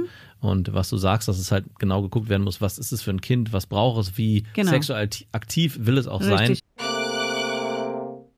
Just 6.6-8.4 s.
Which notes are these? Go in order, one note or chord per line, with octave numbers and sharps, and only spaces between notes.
C3 A3 A#3 D6 F#6